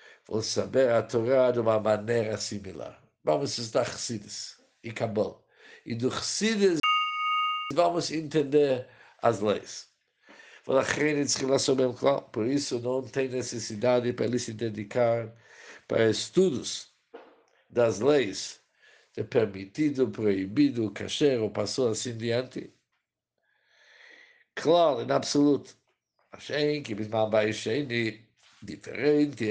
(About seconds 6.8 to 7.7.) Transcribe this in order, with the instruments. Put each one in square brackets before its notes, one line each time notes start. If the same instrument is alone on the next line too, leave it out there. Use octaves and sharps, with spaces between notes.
[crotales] D#6 C#7 F7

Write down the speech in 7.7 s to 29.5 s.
vamos entender as leis. Por isso não tem necessidade para ele se dedicar para estudos das leis de permitido, proibido, kasher ou passou assim diante. Claro, em absoluto. Hashem, que bisman diferente